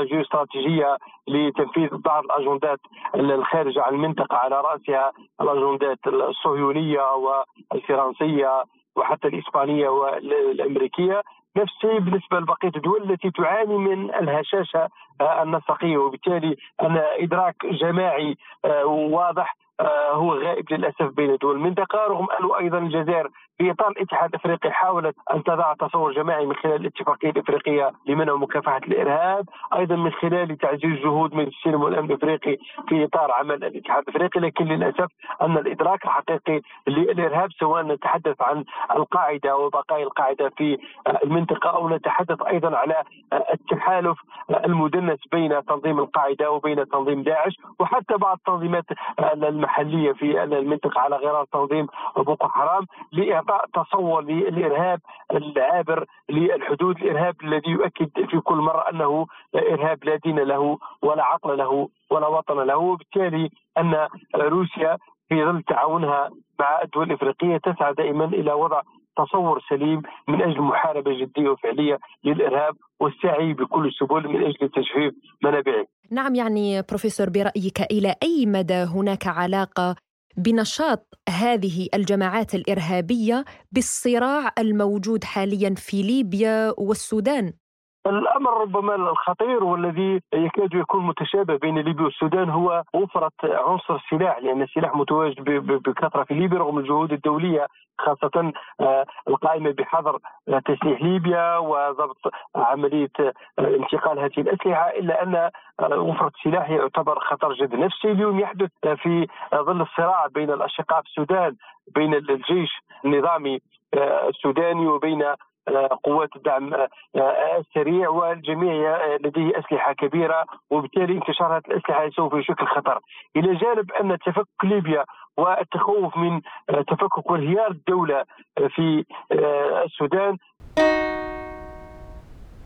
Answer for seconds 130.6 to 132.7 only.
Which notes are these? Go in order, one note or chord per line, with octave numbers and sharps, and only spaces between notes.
D#4 F#4